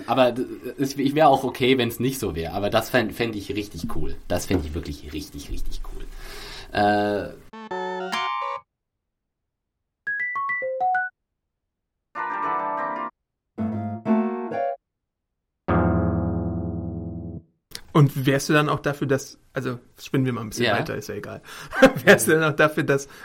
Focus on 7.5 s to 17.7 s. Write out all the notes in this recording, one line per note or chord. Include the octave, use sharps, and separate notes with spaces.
A3
F#3 A4 A5
F#4 F5
G#5 A#5 C6 D6 C#7
B4 C#5
G#6
B6
C#6
B6
C5
F#5
F#6
D4 F4 A#4 B4
G3 D4 G4
D3 E3 A4 F#5
G3
A#3 C4 G4
F4
G2 A3 B3
G#2 F4
A3 A#3 F4 F#4 A5
B4 C#5 D5 F5 G5
E2 G#2 F3